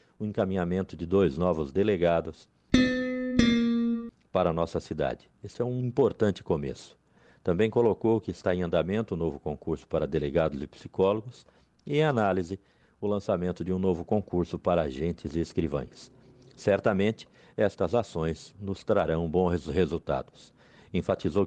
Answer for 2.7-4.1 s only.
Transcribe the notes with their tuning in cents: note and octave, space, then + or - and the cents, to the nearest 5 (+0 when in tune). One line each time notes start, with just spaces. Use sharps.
B3 +45
A#3 +5